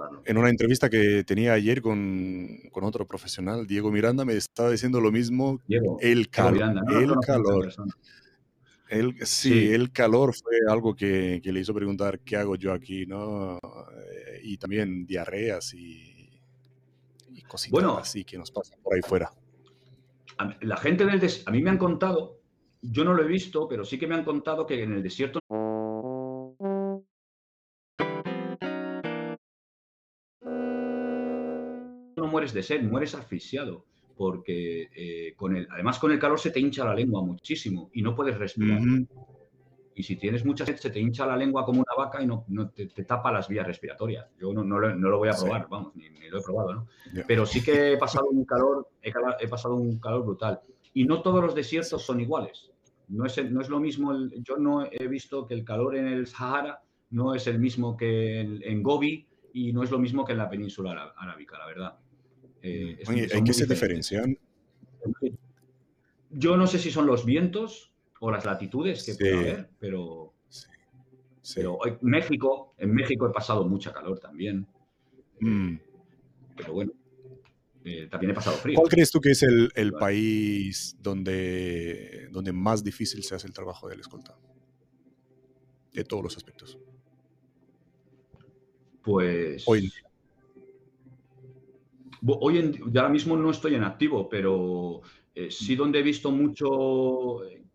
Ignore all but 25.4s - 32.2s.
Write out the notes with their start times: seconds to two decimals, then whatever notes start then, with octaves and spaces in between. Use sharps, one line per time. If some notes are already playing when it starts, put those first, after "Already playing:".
25.51 A2
26.03 C3
26.61 G3
28.00 D3 E3 G3 G4 B4
28.25 F3 G3 B3 C4
28.62 F#3 C#4 D#4
29.04 E3 A#3 D4
30.46 D#2 B3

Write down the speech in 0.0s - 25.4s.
en una entrevista que tenía ayer con, con, otro profesional, Diego Miranda, me estaba diciendo lo mismo. Diego, el, calor. el calor. El, sí, el calor fue algo que, le hizo preguntar qué hago yo aquí, ¿no? Eh, y también diarreas y, cositas así que nos pasan por ahí fuera. La gente del a mí me han contado, yo no lo he visto, pero sí que me han contado que en el desierto